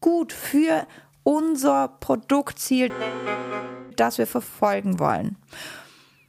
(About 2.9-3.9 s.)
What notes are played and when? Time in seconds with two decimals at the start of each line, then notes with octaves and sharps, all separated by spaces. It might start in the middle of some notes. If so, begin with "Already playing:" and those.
Already playing: B2 G#3 C4
3.00 A3 A4
3.26 G#3 G#4
3.51 G#3 G#4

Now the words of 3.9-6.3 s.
das wir verfolgen wollen?